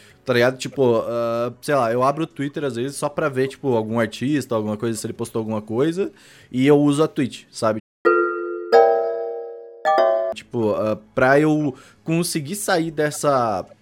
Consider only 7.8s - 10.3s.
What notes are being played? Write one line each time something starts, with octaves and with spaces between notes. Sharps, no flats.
F4 A4 B4
A#4 C#5 D5 E5 G5 B5
D#5 G5 D6
F#4 C#5 E5 C#6